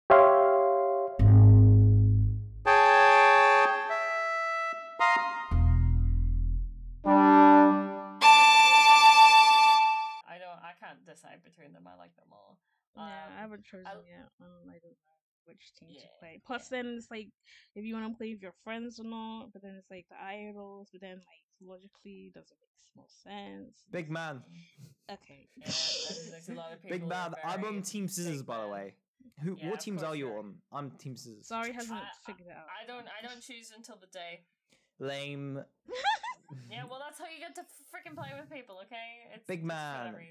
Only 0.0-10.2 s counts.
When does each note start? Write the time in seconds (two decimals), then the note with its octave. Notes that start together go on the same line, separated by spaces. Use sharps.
0.10 G4 C#5 E5 F5 C6
1.19 G#1
2.66 G#4 C#5 G5 A5
3.90 E5
5.00 F5 A#5 C6 D#6
5.51 E1
7.06 G3 D4
8.22 A5 D6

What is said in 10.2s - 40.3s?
I don't I can't decide between them. I like them all. yeah, I Um, haven't chosen I- yet. Um, I don't know which team to play. Plus, yeah. then it's like if you want to play with your friends or not. But then it's like the idols. But then like logically, doesn't make more sense. Big man. Okay. Yeah, there's, there's a lot of. Big who man. I'm on Team Scissors, by the way. Who? Yeah, what teams are you you're. on? I'm Team Scissors. Sorry, hasn't I- figured it out. I don't. I don't choose until the day. Lame. Yeah, well, that's how you get to freaking play with people. Okay, it's Big it's for that man.